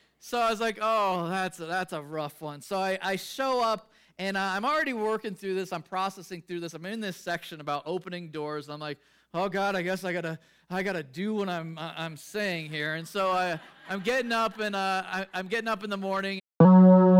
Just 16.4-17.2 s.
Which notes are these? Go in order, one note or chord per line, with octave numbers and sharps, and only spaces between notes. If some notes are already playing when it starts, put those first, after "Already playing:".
E3
F#3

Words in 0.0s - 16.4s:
So I was like, oh, that's a, that's a rough one. So I, I show up and I'm already working through this. I'm processing through this. I'm in this section about opening doors. I'm like, oh God, I guess I gotta I gotta do what I'm I'm saying here. And so I I'm getting up and uh, I, am getting up in the morning